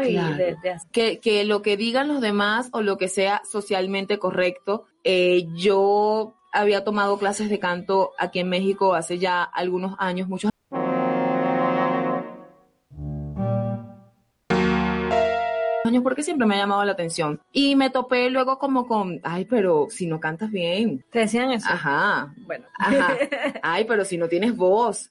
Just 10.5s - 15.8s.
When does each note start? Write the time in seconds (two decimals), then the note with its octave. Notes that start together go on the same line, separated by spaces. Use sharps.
10.74 D#3 F3 F#3 A#3 C4
12.93 D2
13.37 A#2 G3
14.50 D#2 F#3 A#3
15.11 A#4 E5 F5